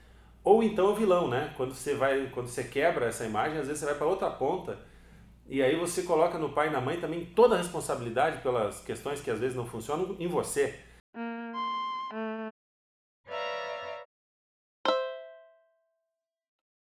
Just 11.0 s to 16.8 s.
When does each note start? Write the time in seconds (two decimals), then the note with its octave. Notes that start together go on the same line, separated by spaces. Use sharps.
11.16 A#3
11.55 C6
12.14 A3
13.27 B4 C#5 D5 E5 F5 A#5
14.85 C5 E5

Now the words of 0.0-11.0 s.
Ou então o vilão, né? Quando você vai, quando você quebra essa imagem, às vezes você vai para outra ponta e aí você coloca no pai e na mãe também toda a responsabilidade pelas questões que às vezes não funcionam em você.